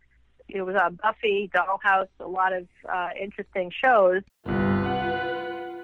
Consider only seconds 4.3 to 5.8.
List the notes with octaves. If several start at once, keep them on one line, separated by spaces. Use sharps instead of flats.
G1 C2 F4 B4
F#5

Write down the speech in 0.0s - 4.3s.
it was on Buffy, Dollhouse, a lot of uh, interesting shows.